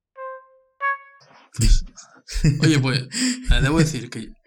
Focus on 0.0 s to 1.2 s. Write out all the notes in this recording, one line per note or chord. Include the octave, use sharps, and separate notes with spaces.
C5
C#5